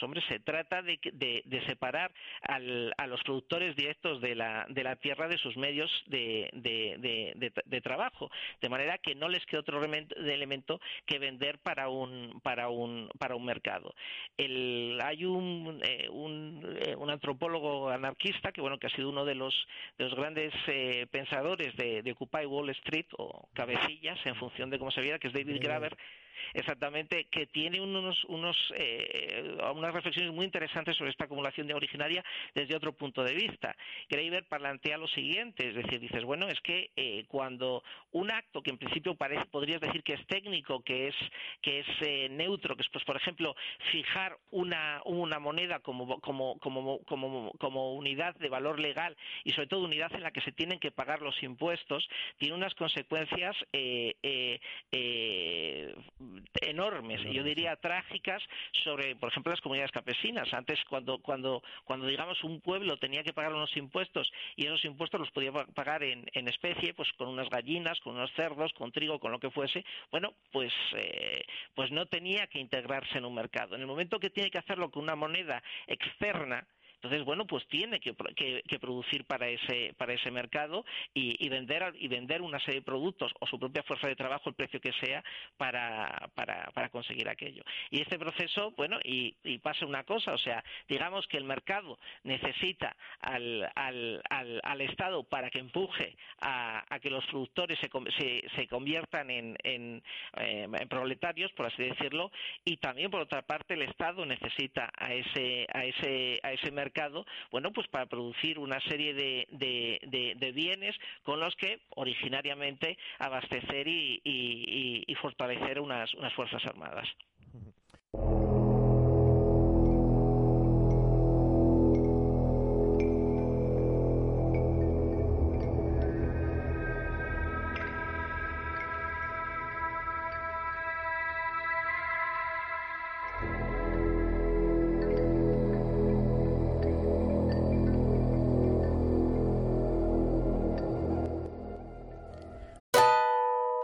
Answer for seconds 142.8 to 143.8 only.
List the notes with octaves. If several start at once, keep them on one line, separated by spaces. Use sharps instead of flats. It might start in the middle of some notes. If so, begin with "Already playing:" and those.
B4 D#5 F5 A5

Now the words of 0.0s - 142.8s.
hombre, se trata de, de, separar a los productores directos de la, de la tierra de sus medios de, de, trabajo, de manera que no les quede otro elemento que vender para un, para un, para un mercado. El, hay un, eh, eh, un, antropólogo anarquista que bueno que ha sido uno de los de los grandes eh, pensadores de, de Occupy Wall Street o cabecillas en función de cómo se viera que es David Graver exactamente, que tiene unos, unos, eh, unas reflexiones muy interesantes sobre esta acumulación de originaria desde otro punto de vista. Graeber plantea lo siguiente, es decir, dices, bueno, es que eh, cuando un acto que en principio parece, podrías decir que es técnico, que es, que es eh, neutro, que es, pues, por ejemplo, fijar una, una moneda como, como, como, como, como unidad de valor legal y sobre todo unidad en la que se tienen que pagar los impuestos, tiene unas consecuencias eh, eh, eh, enormes, yo diría trágicas, sobre, por ejemplo, las comunidades campesinas. Antes, cuando, cuando, cuando digamos un pueblo tenía que pagar unos impuestos y esos impuestos los podía pagar en, en especie, pues con unas gallinas, con unos cerdos, con trigo, con lo que fuese, bueno, pues, eh, pues no tenía que integrarse en un mercado. En el momento que tiene que hacerlo con una moneda externa, entonces, bueno, pues tiene que, producir para ese, para ese mercado y, vender, y vender una serie de productos o su propia fuerza de trabajo, el precio que sea, para, para, para conseguir aquello. Y este proceso, bueno, y, pasa una cosa, o sea, digamos que el mercado necesita al, al, al, Estado para que empuje a, que los productores se, se, conviertan en, en, eh, en, proletarios, por así decirlo, y también, por otra parte, el Estado necesita a ese, a ese, a ese mercado bueno, pues para producir una serie de, bienes con los que originariamente abastecer y, y fortalecer unas, unas Fuerzas Armadas.